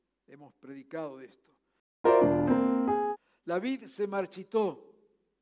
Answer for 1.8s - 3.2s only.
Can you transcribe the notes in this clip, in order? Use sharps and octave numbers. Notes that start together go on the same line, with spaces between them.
F4 F#4 A#4 C5 D5 E5
E1 D4 F4
A#3 C4
G#4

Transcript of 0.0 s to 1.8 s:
hemos predicado de esto.